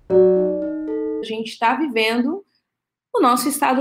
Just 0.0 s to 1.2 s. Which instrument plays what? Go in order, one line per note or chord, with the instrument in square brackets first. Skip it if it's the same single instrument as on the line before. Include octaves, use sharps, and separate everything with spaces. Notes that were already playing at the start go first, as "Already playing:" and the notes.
[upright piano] F#3 [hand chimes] D5
[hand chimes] D#4
D#4
A4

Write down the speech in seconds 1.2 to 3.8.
gente está vivendo o nosso estado